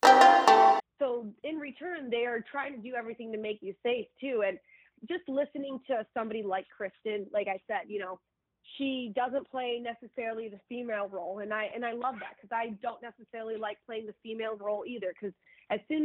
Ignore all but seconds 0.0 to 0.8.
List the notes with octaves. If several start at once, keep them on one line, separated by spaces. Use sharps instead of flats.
C4 D#4 G4
F4
A3 G4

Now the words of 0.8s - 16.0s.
So in return, they are trying to do everything to make you safe too. And just listening to somebody like Kristen, like I said, you know, she doesn't play necessarily the female role and i and i love that because i don't necessarily like playing the female role either because as soon